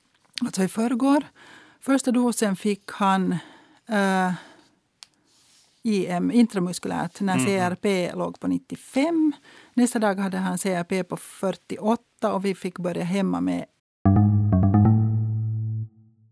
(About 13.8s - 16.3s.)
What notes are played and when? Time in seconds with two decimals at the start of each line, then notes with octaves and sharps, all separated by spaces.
14.06 G2
14.16 G#2
14.53 F#2
14.63 G2
14.74 G#2
14.85 A2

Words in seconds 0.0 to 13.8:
alltså i förrgår. Första dosen fick han eh, IM intramuskulärt när CRP låg på 95. Nästa dag hade han CRP på 48 och vi fick börja hemma med